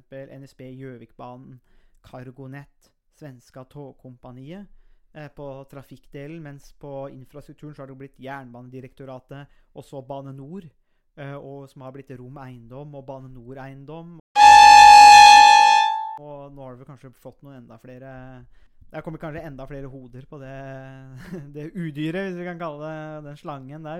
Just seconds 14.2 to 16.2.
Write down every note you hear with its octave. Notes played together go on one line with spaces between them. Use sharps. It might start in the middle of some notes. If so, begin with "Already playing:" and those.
G#5 A5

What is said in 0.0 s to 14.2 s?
NSB Gjøvikbanen, Cargonet, Svenska Togkompaniet eh, på trafikkdelen, mens på infrastrukturen så har det blitt Jernbanedirektoratet og så Bane Nor. Eh, som har blitt Rom Eiendom og Bane Nor Eiendom.